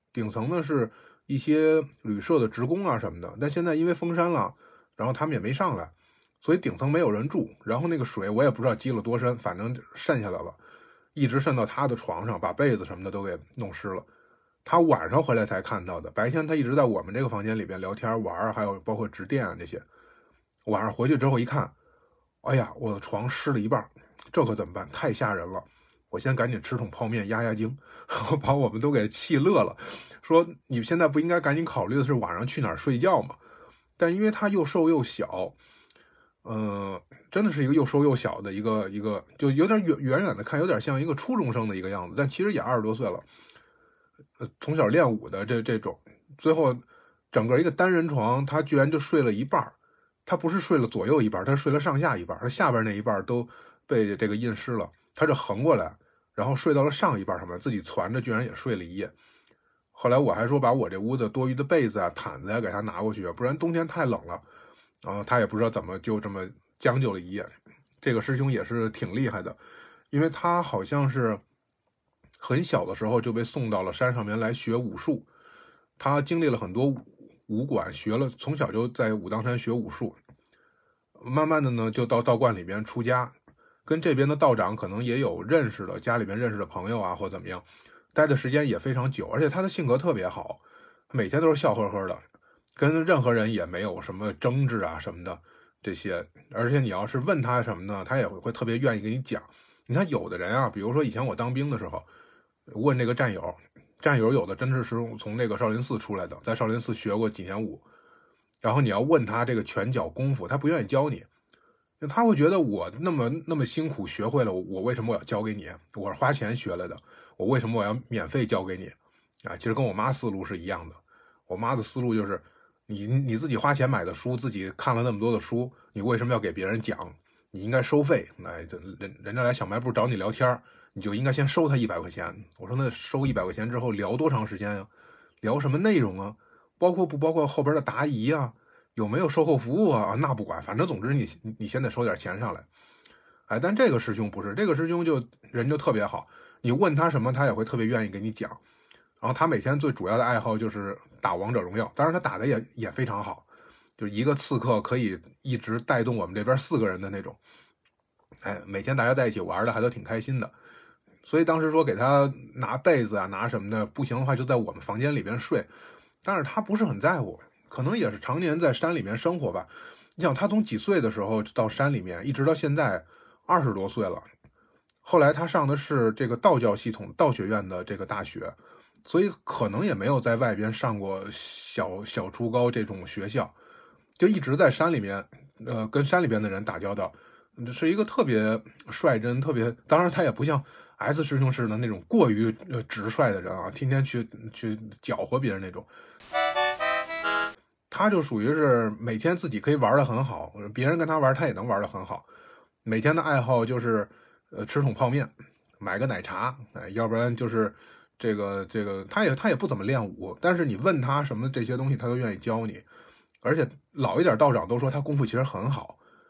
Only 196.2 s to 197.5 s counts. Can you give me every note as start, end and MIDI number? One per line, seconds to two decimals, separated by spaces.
196.34 196.50 64
196.34 196.50 74
196.34 196.50 78
196.55 196.71 66
196.55 196.71 74
196.55 196.71 81
196.80 197.00 60
196.80 197.00 64
196.80 197.00 75
197.08 197.20 64
197.24 197.45 52
197.24 197.45 56
197.24 197.45 89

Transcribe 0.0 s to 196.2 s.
顶层呢是一些旅社的职工啊什么的。但现在因为封山了，然后他们也没上来，所以顶层没有人住。然后那个水我也不知道积了多深，反正渗下来了，一直渗到他的床上，把被子什么的都给弄湿了。他晚上回来才看到的，白天他一直在我们这个房间里边聊天玩，还有包括值电啊这些。晚上回去之后一看，哎呀，我的床湿了一半，这可怎么办？太吓人了！我先赶紧吃桶泡面压压惊，我把我们都给气乐了，说你现在不应该赶紧考虑的是晚上去哪儿睡觉吗？但因为他又瘦又小，嗯，真的是一个又瘦又小的一个一个，就有点远远远的看有点像一个初中生的一个样子，但其实也二十多岁了，从小练武的这这种，最后整个一个单人床，他居然就睡了一半他不是睡了左右一半，他睡了上下一半，他下边那一半都被这个浸湿了。他就横过来，然后睡到了上一半上面，自己攒着，居然也睡了一夜。后来我还说把我这屋子多余的被子啊、毯子呀给他拿过去，不然冬天太冷了。然后他也不知道怎么就这么将就了一夜。这个师兄也是挺厉害的，因为他好像是很小的时候就被送到了山上面来学武术。他经历了很多武馆，学了从小就在武当山学武术，慢慢的呢就到道观里边出家。跟这边的道长可能也有认识的，家里面认识的朋友啊，或怎么样，待的时间也非常久，而且他的性格特别好，每天都是笑呵呵的，跟任何人也没有什么争执啊什么的这些。而且你要是问他什么呢，他也会特别愿意跟你讲。你看有的人啊，比如说以前我当兵的时候，问这个战友，战友有的真的是从那个少林寺出来的，在少林寺学过几年武，然后你要问他这个拳脚功夫，他不愿意教你。他会觉得我那么那么辛苦学会了，我为什么我要教给你？我是花钱学来的，我为什么我要免费教给你？啊，其实跟我妈思路是一样的。我妈的思路就是，你你自己花钱买的书，自己看了那么多的书，你为什么要给别人讲？你应该收费。那这人人家来小卖部找你聊天，你就应该先收他一百块钱。我说那收一百块钱之后聊多长时间呀？聊什么内容啊？包括不包括后边的答疑啊？有没有售后服务啊？那不管，反正总之你你先得收点钱上来。哎，但这个师兄不是，这个师兄就人就特别好，你问他什么，他也会特别愿意给你讲。然后他每天最主要的爱好就是打王者荣耀，当然他打的也也非常好，就是一个刺客可以一直带动我们这边四个人的那种。哎，每天大家在一起玩的还都挺开心的。所以当时说给他拿被子啊，拿什么的，不行的话就在我们房间里边睡，但是他不是很在乎。可能也是常年在山里面生活吧。你想，他从几岁的时候到山里面，一直到现在二十多岁了。后来他上的是这个道教系统道学院的这个大学，所以可能也没有在外边上过小小初高这种学校，就一直在山里面，呃，跟山里边的人打交道，是一个特别率真、特别……当然，他也不像 S 师兄似的那种过于 直率的人啊，天天去去搅和别人那种。